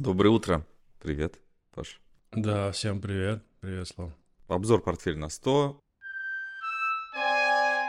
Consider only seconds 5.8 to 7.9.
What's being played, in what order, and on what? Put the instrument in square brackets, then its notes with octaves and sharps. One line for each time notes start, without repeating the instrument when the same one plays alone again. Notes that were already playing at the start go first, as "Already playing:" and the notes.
[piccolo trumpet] G6
E6
[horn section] C4 G#5 [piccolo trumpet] D5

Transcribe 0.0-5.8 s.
Доброе утро. Привет, Паш. Да, всем привет. Привет, Слав. Обзор портфель на 100.